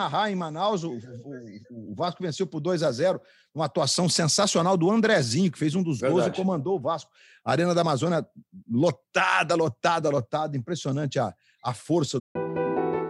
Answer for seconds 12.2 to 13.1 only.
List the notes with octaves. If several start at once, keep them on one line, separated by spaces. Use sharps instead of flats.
E3 G4 B4
G4 B4
E3
F#4 A4
A4